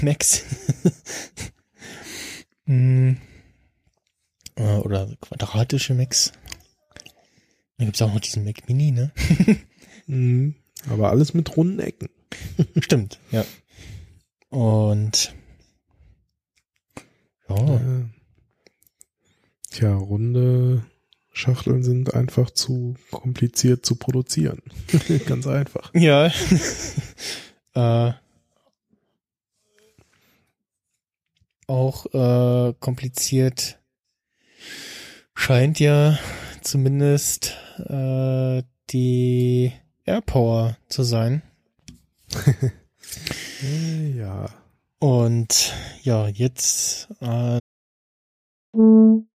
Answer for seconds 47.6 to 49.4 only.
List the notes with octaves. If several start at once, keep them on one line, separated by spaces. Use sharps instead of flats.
A3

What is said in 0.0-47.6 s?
Macs. mm. äh, oder quadratische Macs. Dann gibt's auch noch diesen Mac Mini, ne? Mhm. Aber alles mit runden Ecken. Stimmt, ja. Und ja, Ja. Tja, runde Schachteln sind einfach zu kompliziert zu produzieren. Ganz einfach. ja. äh, auch äh, kompliziert scheint ja zumindest äh, die AirPower zu sein. Ja. Und ja, jetzt äh,